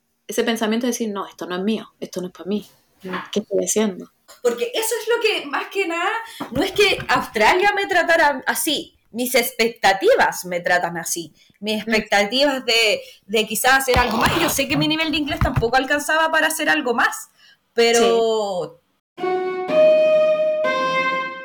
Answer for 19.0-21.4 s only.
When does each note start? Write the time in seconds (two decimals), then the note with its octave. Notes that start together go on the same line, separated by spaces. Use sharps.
19.18 F#4
19.68 D#5
20.64 C5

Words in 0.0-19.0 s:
ese pensamiento de decir, no, esto no es mío, esto no es para mí. ¿Qué estoy haciendo? Porque eso es lo que, más que nada, no es que Australia me tratara así, mis expectativas me tratan así. Mis expectativas de, de quizás hacer algo más. Yo sé que mi nivel de inglés tampoco alcanzaba para hacer algo más, pero,